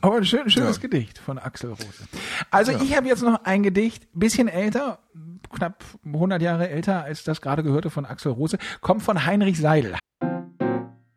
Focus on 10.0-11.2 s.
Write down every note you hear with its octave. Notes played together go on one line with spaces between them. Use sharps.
F3 C4 F4
A#2 F#3 C4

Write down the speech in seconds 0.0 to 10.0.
Aber ein schön, schönes Ja. Gedicht von Axel Rose. Also ich habe jetzt noch ein Gedicht, bisschen älter, knapp 100 Jahre älter als das gerade gehörte von Axel Rose, kommt von Heinrich Seidel.